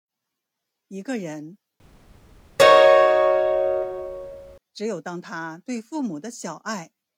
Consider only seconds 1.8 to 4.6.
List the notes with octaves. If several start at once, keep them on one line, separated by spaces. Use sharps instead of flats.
D#4 F#4 A#4 C#5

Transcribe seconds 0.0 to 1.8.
一个人